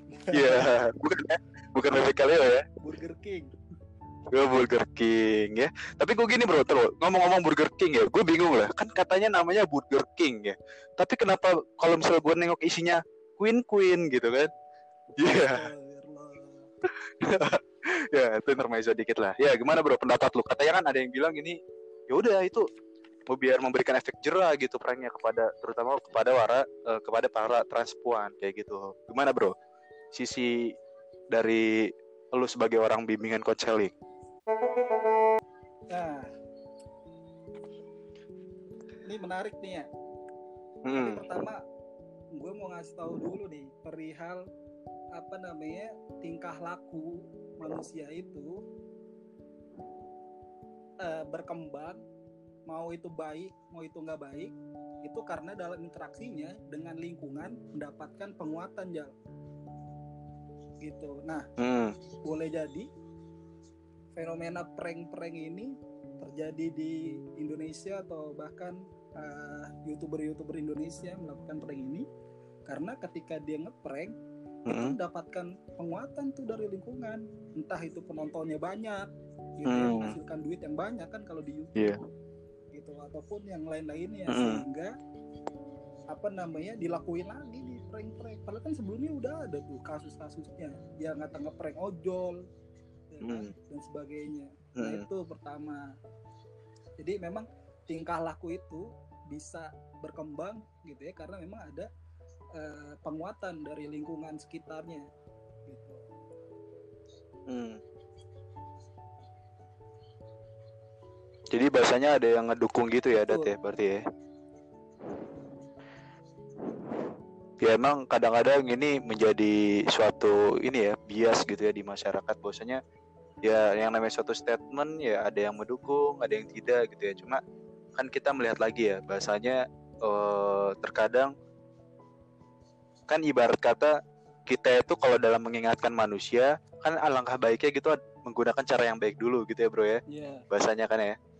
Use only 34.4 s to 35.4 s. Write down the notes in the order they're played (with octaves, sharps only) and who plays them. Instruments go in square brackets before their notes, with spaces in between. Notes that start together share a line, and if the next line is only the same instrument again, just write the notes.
[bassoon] A3
B3
B3
A3
A3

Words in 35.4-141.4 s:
Nah, ini menarik nih ya. Hmm. pertama, gue mau ngasih tahu dulu nih perihal apa namanya tingkah laku manusia itu eh, berkembang, mau itu baik, mau itu nggak baik, itu karena dalam interaksinya dengan lingkungan mendapatkan penguatan jal. Gitu. Nah, Hmm. boleh jadi fenomena prank-prank ini terjadi di Indonesia atau bahkan uh, youtuber-youtuber Indonesia melakukan prank ini karena ketika dia ngeprank itu Hmm. mendapatkan penguatan tuh dari lingkungan entah itu penontonnya banyak gitu Hmm. menghasilkan duit yang banyak kan kalau di YouTube Iya. Gitu ataupun yang lain-lainnya Hmm. sehingga apa namanya dilakuin lagi di prank-prank padahal kan sebelumnya udah ada tuh kasus-kasusnya yang ngata ngeprank ojol ya kan, Hmm. dan sebagainya nah Hmm. itu pertama jadi memang tingkah laku itu bisa berkembang gitu ya karena memang ada eh, penguatan dari lingkungan sekitarnya gitu Hmm. Jadi bahasanya ada yang ngedukung gitu ya, Dat ya, berarti ya. Ya emang kadang-kadang ini menjadi suatu ini ya bias gitu ya di masyarakat bahwasanya ya yang namanya suatu statement ya ada yang mendukung, ada yang tidak gitu ya. Cuma kan kita melihat lagi ya bahasanya eh, terkadang kan ibarat kata kita itu kalau dalam mengingatkan manusia kan alangkah baiknya gitu menggunakan cara yang baik dulu gitu ya bro ya Iya. bahasanya kan ya